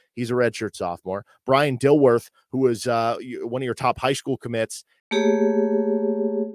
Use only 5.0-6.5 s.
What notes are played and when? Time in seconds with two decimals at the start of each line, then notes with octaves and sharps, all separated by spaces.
5.11 A3 A#3 G4 G#4 C#5